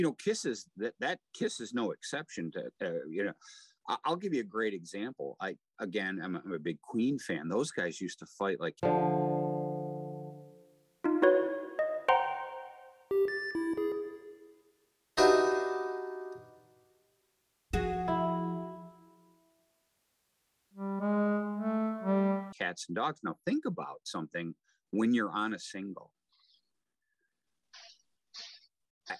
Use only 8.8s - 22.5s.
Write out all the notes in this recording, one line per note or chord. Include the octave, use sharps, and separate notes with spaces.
D3 F3
D#4 F4
E4 F#4 B4 C#5
D#5
C5 F#5 G5 A#5 C6
G4
A6
E4
G#4
D4 D#4 F#4 G4 B4 E5
F3 F#4 G#4
E4
G3
G#3
A3
G3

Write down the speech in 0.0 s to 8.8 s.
know, Kiss is that that Kiss is no exception to uh, you know. I'll give you a great example. I again, I'm a, I'm a big Queen fan. Those guys used to fight like